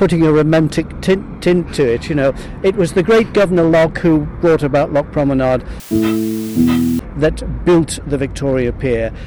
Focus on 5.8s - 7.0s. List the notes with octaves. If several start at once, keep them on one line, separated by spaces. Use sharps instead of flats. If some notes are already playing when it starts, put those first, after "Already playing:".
A2 A3 E4
E2 B2 B3